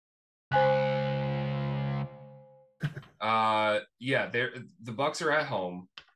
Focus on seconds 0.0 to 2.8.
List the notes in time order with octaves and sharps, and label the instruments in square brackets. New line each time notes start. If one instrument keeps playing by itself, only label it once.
[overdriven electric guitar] C#2 [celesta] C5 G#5 F#6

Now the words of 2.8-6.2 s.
uh, yeah, they're the Bucks are at home.